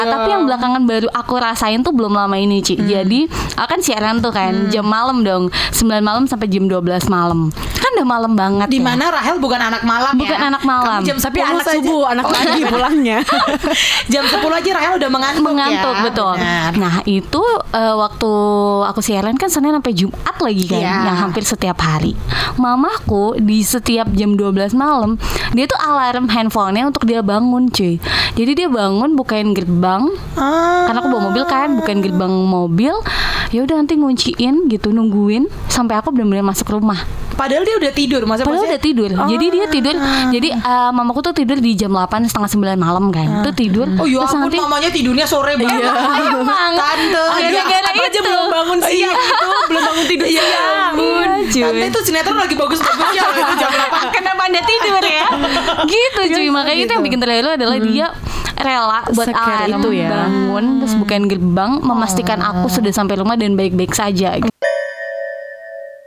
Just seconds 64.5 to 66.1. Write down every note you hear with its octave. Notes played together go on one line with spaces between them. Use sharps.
C#5 D5 E5 A6 A#6